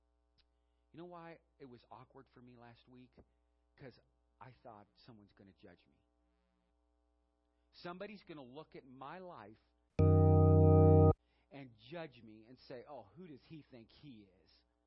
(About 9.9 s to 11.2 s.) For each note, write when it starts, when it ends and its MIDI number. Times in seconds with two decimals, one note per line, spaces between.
9.99 11.11 42
9.99 11.11 51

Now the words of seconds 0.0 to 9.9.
You know why it was awkward for me last week? Because I thought someone's going to judge me. Somebody's going to look at my life